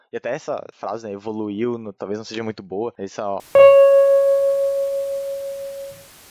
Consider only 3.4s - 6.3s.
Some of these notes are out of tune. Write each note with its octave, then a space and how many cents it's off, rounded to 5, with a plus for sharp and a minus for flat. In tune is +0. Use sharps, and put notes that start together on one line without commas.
C#5 -5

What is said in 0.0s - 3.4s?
E até essa frase, né, evoluiu, no- talvez não seja muito boa, isso